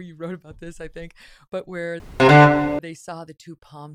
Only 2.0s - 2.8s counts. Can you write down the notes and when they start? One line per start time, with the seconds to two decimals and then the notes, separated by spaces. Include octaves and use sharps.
2.20 C3
2.29 D3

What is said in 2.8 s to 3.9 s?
they saw the two palm